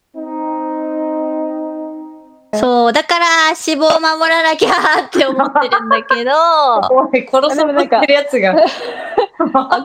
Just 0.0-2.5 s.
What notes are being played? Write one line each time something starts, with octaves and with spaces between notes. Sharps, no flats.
C4 D#4